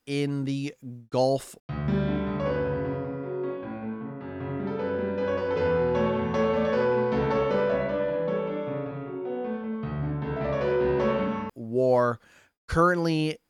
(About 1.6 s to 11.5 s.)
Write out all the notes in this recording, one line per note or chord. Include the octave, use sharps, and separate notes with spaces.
D2
G3
D3
D2
C#5
F#2 B4
C#3
C#3
C#3
F#3
C#4
A2
A3
C#3
F#2
C#3
G3
A4
F#2 B4
G3
F#2 B4
C#5
F#2 B4
A4
E2 B4
B2
A3 A4 C#5
E2
A3 A4 C#5
A3 D5
C#5
B2 B4
A3
C#2 A4
C#2 A4 C#5
G3 B4 D5
C#2 C#5 E5
D4 B4 D5
E3
G3 A4 C#5
D4
C#3
C#3
F#3
B3
A3
A3
D2
D3
C#2 A4
E5
C#2 D5
C#5
F#3 B4
C#2
A3 A4 C#5
G2